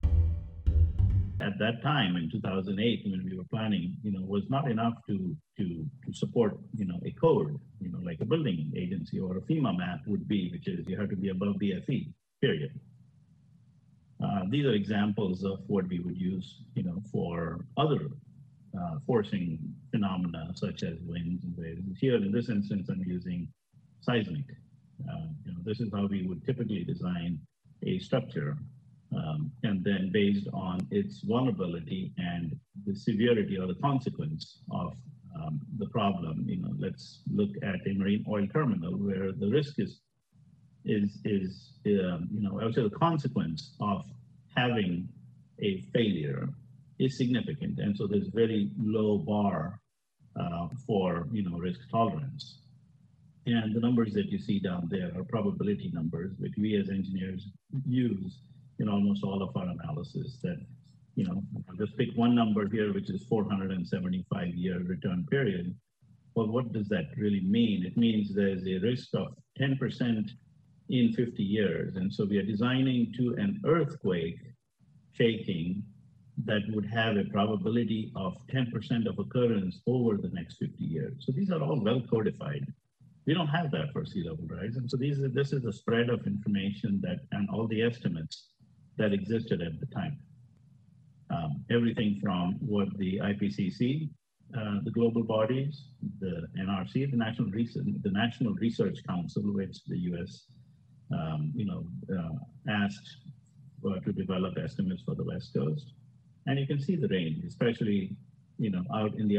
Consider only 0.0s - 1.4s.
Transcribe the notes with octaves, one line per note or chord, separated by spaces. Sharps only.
E2
E2
G2
G2